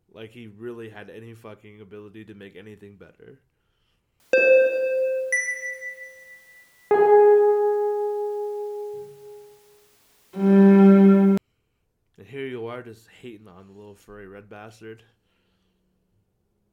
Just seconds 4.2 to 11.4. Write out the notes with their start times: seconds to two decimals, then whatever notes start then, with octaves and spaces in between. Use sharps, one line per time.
4.33 C5
5.32 B6
6.91 G#4 G#5
10.37 G3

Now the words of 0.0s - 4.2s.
Like he really had any fucking ability to make anything better.